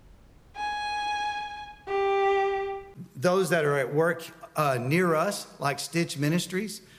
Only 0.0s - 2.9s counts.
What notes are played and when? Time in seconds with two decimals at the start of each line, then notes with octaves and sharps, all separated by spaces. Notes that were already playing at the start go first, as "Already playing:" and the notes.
0.56 G#5
1.87 G4